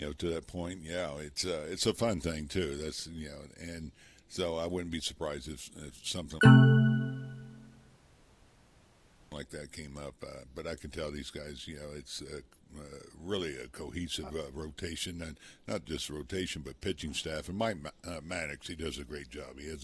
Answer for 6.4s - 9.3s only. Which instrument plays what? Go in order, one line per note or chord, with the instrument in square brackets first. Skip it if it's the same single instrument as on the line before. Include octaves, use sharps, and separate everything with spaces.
[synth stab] C3 A3 F#6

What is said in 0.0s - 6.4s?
know to that point, yeah, it's uh, it's a fun thing too. That's you know and. So I wouldn't be surprised if, if something